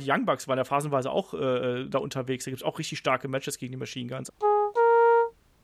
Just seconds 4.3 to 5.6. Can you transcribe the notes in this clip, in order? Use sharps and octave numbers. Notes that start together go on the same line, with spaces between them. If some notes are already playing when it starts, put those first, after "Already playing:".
G#4
A#4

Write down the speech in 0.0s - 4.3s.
Die Young Bucks waren ja phasenweise auch äh, da unterwegs. Da gibt es auch richtig starke Matches gegen die Machine Guns.